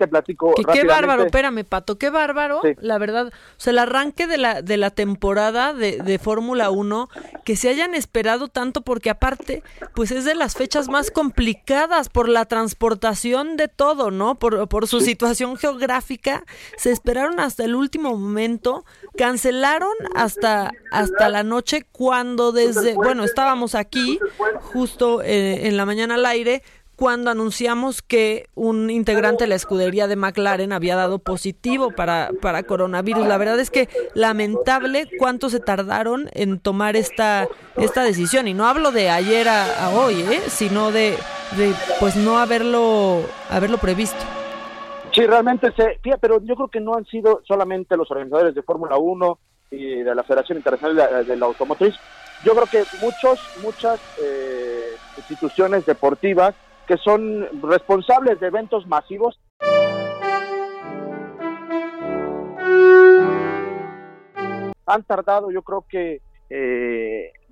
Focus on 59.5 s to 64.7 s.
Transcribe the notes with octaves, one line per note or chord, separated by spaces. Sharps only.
A2 E3 G3 D5
G4
E2 D3 G3 E4
D4
E4
E4
D2 D3 F#3 E4
F#4
G2 E3 G3
A2 G3 G4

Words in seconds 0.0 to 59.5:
te platico. Que qué bárbaro, espérame, Pato, qué bárbaro, la verdad. O sea, el arranque de la, de la temporada de, de Fórmula 1, que se hayan esperado tanto, porque aparte, pues es de las fechas más complicadas por la transportación de todo, ¿no? Por, por su situación geográfica. Se esperaron hasta el último momento, cancelaron hasta, hasta la noche, cuando desde, bueno, estábamos aquí, justo eh, en la mañana al aire cuando anunciamos que un integrante de la escudería de McLaren había dado positivo para, para coronavirus. La verdad es que lamentable cuánto se tardaron en tomar esta, esta decisión. Y no hablo de ayer a, hoy, ¿eh? sino de, de pues no haberlo, haberlo previsto. Sí, realmente se, pero yo creo que no han sido solamente los organizadores de Fórmula 1 y de la Federación Internacional de la, Automotriz. Yo creo que muchos, muchas eh, instituciones deportivas que son responsables de eventos masivos